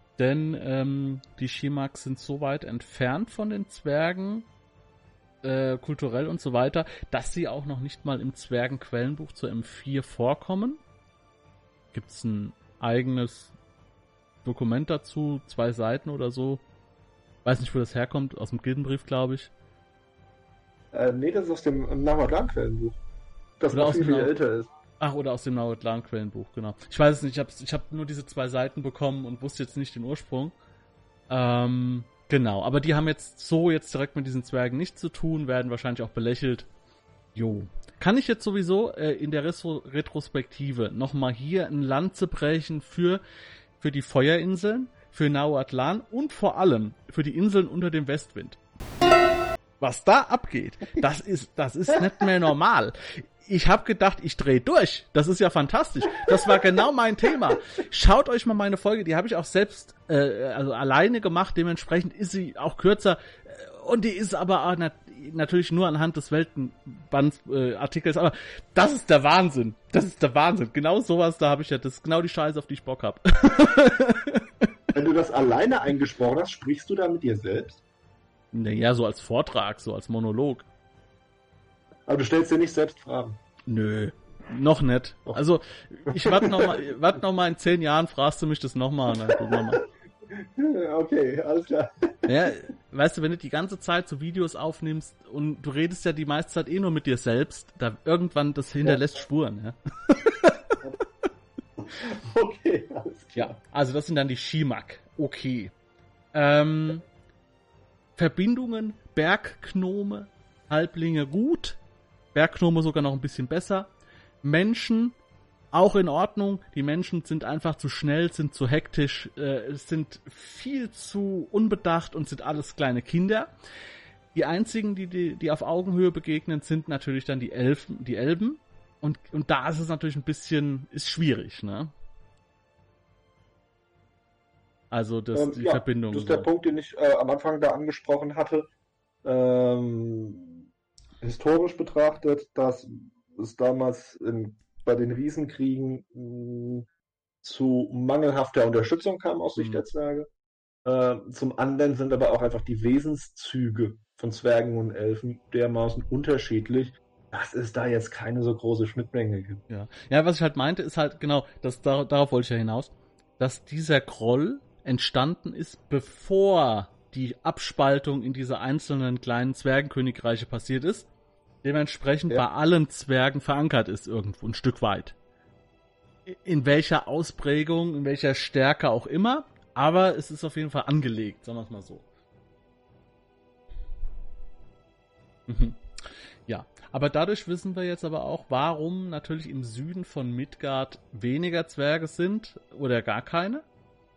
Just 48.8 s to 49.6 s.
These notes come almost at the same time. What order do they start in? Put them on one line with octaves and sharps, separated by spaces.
F4 F#4 E5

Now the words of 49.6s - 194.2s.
Was da abgeht, das ist, das ist nicht mehr normal. Ich habe gedacht, ich drehe durch. Das ist ja fantastisch. Das war genau mein Thema. Schaut euch mal meine Folge, die habe ich auch selbst äh, also alleine gemacht. Dementsprechend ist sie auch kürzer und die ist aber auch nat natürlich nur anhand des Weltenbands-Artikels, äh, aber das ist der Wahnsinn. Das ist der Wahnsinn. Genau sowas, da habe ich ja, das ist genau die Scheiße, auf die ich Bock hab. Wenn du das alleine eingesprochen hast, sprichst du da mit dir selbst? Naja, so als Vortrag, so als Monolog. Aber du stellst dir nicht selbst Fragen. Nö, noch nicht. Also, ich warte noch mal, warte noch mal in zehn Jahren, fragst du mich das noch mal, dann gucken wir mal. Okay, alles klar. Ja, weißt du, wenn du die ganze Zeit so Videos aufnimmst und du redest ja die meiste Zeit eh nur mit dir selbst, da irgendwann das hinterlässt ja. Spuren, ja. Okay, alles klar. Ja, also das sind dann die Shimak. Okay. Ähm, Verbindungen, Berggnome, Halblinge gut, Berggnome sogar noch ein bisschen besser. Menschen auch in Ordnung. Die Menschen sind einfach zu schnell, sind zu hektisch, äh, sind viel zu unbedacht und sind alles kleine Kinder. Die einzigen, die, die, die auf Augenhöhe begegnen, sind natürlich dann die Elfen, die Elben. Und, und da ist es natürlich ein bisschen, ist schwierig, ne? Also das, ähm, die ja, Verbindung. Das ist der Punkt, den ich äh, am Anfang da angesprochen hatte. Ähm, historisch betrachtet, dass es damals in bei den Riesenkriegen mh, mm, zu mangelhafter Unterstützung kam aus Sicht mhm. der Zwerge. Äh, zum anderen sind aber auch einfach die Wesenszüge von Zwergen und Elfen dermaßen unterschiedlich, dass es da jetzt keine so große Schnittmenge gibt. Ja, ja was ich halt meinte, ist halt genau, dass dar darauf wollte ich ja hinaus, dass dieser Groll entstanden ist, bevor die Abspaltung in diese einzelnen kleinen Zwergenkönigreiche passiert ist dementsprechend ja. bei allen Zwergen verankert ist irgendwo ein Stück weit. In welcher Ausprägung, in welcher Stärke auch immer, aber es ist auf jeden Fall angelegt, sagen wir es mal so. Mhm. Ja, aber dadurch wissen wir jetzt aber auch, warum natürlich im Süden von Midgard weniger Zwerge sind oder gar keine.